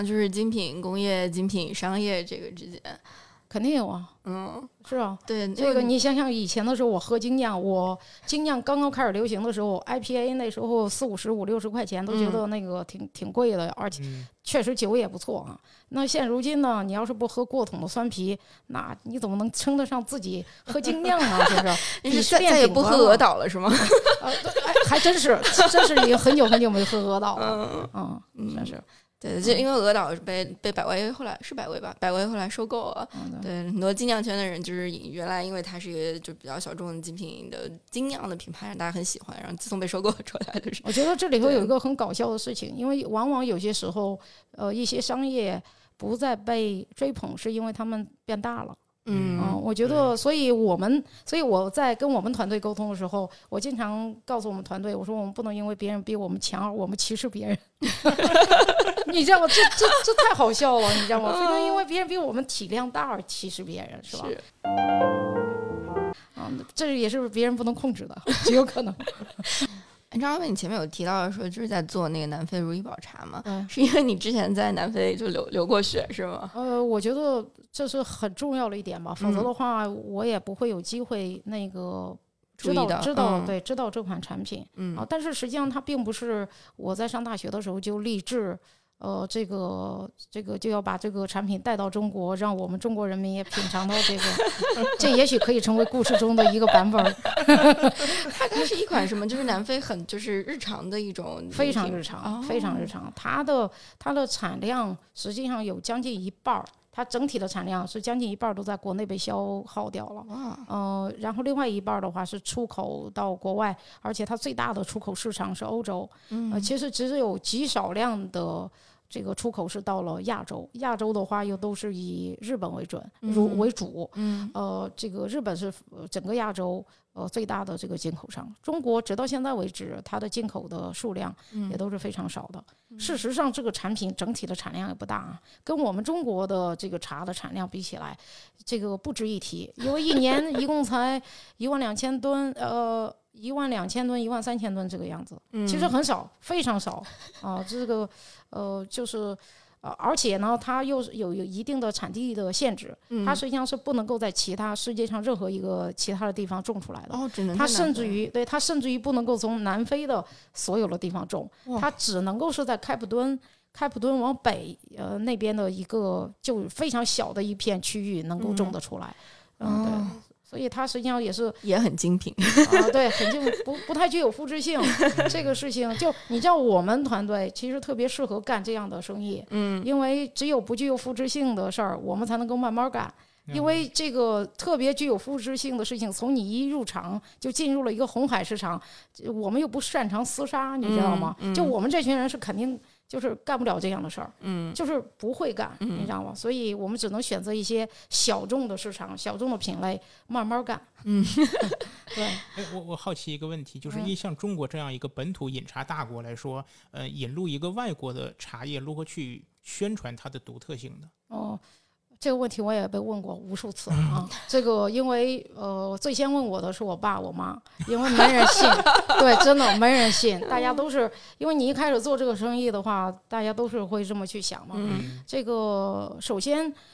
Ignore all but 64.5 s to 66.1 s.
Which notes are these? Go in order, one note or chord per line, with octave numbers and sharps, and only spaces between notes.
G2 F5
G5
G2
F5
A2 C5
A2
A3 A#4
A3
E2
F3
G4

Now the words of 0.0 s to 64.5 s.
就是精品工业、精品商业这个之间，肯定有啊。嗯，是啊，对这个，你想想以前的时候，我喝精酿，我精酿刚刚开始流行的时候，IPA 那时候四五十五六十块钱都觉得那个挺挺贵的，而且 确实酒也不错啊。那现如今呢，你要是不喝过桶的酸啤，那你怎么能称得上自己喝精酿呢？是不是？你是再也不喝鹅岛了是吗？还真是，真是已经很久很久没喝鹅岛了。嗯嗯，真是。对，就因为鹅岛是被被百威后来是百威吧，百威后来收购了。对，很多精酿圈的人就是原来因为它是一个就比较小众的精品的精酿的品牌，让大家很喜欢。然后自从被收购出来的，我觉得这里头有一个很搞笑的事情，因为往往有些时候，呃，一些商业不再被追捧，是因为他们变大了。嗯，我觉得，所以我们，所以我在跟我们团队沟通的时候，我经常告诉我们团队，我说我们不能因为别人比我们强，而我们歧视别人。你知道吗？这这这太好笑了， 你知道吗？非常因为别人比我们体量大而歧视别人，是吧？